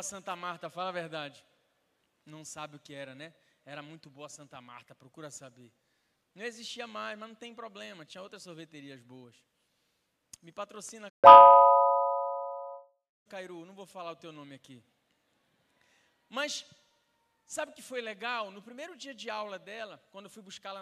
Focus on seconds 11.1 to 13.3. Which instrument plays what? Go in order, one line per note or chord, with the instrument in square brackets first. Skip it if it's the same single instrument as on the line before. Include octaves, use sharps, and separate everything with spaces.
[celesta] C#5 F5 A5 B5 D#6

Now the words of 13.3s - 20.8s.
Cairu, não vou falar o teu nome aqui. Mas, sabe o que foi legal? No primeiro dia de aula dela, quando eu fui buscá-la